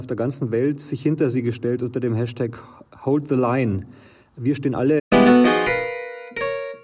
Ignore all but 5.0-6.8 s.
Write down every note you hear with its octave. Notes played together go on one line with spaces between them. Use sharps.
E3 G3 G#3 B3 D4
B3 F#4 A4
F3 D#4 F4 F#4 G#4
A#4 B4 F5
A#4 C#5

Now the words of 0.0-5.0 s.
auf der ganzen Welt sich hinter sie gestellt unter dem Hashtag Hold the Line. Wir stehen alle